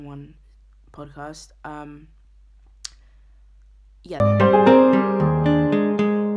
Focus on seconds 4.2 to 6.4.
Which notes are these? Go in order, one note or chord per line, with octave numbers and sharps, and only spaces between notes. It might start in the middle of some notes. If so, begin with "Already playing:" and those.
Already playing: G#2 D5
G3 C5
G#4
C4 A#4
G3
D#2
D4
G#3
G#3